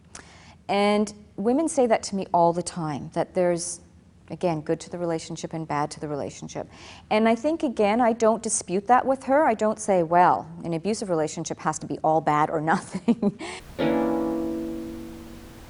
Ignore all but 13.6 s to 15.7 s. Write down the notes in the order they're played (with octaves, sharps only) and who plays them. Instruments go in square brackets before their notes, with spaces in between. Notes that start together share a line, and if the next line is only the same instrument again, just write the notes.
[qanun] E3 A#3 C#4 D4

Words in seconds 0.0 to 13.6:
And women say that to me all the time, that there's, again, good to the relationship and bad to the relationship. And I think, again, I don't dispute that with her. I don't say, well, an abusive relationship has to be all bad or nothing.